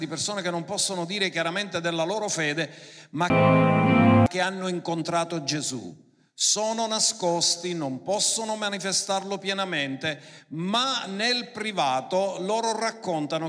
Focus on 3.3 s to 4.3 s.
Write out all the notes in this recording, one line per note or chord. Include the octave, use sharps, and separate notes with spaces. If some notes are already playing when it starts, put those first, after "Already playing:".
Already playing: A2 E3 G#3 C4
G#2 F3 A#3 C4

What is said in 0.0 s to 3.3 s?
di persone che non possono dire chiaramente della loro fede, ma